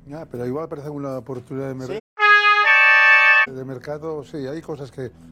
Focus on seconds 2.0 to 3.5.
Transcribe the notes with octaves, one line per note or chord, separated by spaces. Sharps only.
G#4
D5 D#5 G5 A5 C#6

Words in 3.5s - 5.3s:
de mercado. Sí, hay cosas que,